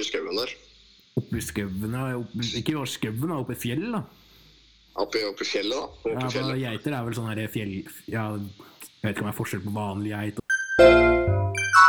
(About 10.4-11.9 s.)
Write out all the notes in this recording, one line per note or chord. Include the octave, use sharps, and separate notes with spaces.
G6
A#1 F4 C5 E5 C7
G2
G6 D7
B5 C#6 E6 F#6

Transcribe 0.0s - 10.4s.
skauen der. Oppi skauen Ikke i skauen, oppe i fjellet, da. Oppi, oppi fjellet, da. Oppi Ja, for fjellet. geiter er vel sånn her fjell... Ja, jeg vet ikke om det er forskjell på vanlig geit